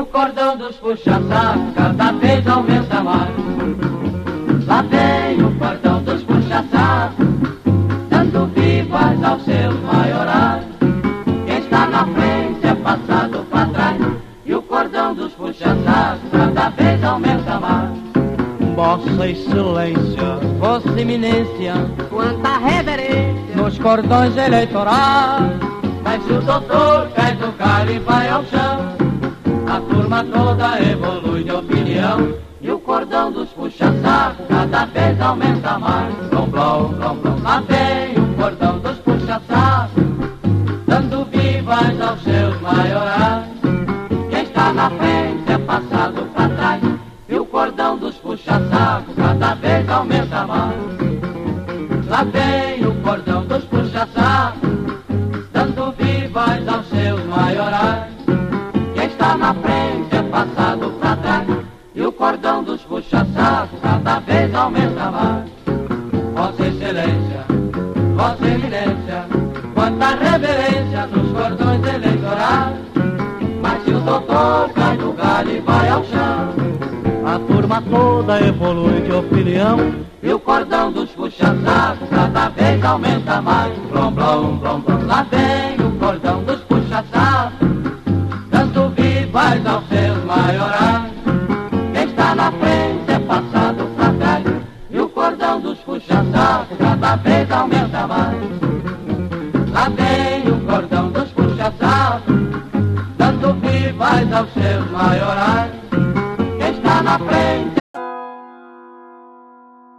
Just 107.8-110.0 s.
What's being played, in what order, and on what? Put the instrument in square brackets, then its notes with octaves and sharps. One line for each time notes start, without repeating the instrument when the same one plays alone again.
[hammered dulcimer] B3 F4 F5 G#5